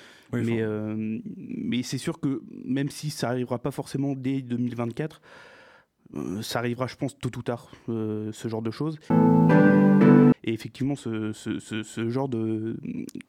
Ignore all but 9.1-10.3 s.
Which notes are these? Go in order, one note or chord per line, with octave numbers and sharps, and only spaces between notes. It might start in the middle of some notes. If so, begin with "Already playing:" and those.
Already playing: A2 E3 B3 E4 A4
D3 G3 D4 G4 B4
D3 B3 E4 A4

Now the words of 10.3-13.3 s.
Et effectivement, ce, ce, ce, genre de,